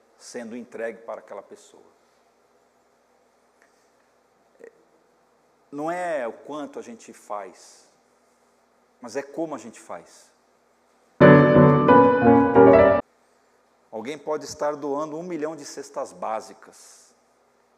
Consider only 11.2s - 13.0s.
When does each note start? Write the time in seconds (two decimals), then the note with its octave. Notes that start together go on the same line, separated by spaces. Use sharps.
11.21 D3 F#3 B3 D4 D5
11.55 D3 F#3 B3 D4
11.88 A#2 A#3 C#4 B4
12.22 A#2 A#3 C#4
12.55 A#2 G3 A#3 C#4 A#4
12.67 C#5
12.73 E5
12.79 D5